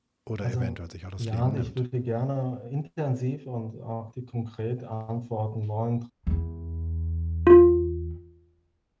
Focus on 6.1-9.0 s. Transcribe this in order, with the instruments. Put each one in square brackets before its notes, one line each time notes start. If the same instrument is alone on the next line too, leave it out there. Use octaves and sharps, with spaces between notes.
[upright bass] E2
[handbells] F4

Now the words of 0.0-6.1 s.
oder also, eventuell sich auch das ja, Leben nimmt. ich würde gerne intensiv und auch die konkret antworten wollen.